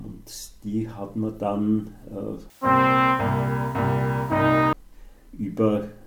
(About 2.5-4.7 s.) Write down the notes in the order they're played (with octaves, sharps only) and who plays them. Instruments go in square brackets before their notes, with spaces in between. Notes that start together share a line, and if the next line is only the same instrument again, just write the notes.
[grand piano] C2 A#2 G3 [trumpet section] C4
[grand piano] C2 A#2 G3
C2 A#2 G3
[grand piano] C2 A#2 G3 [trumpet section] D#4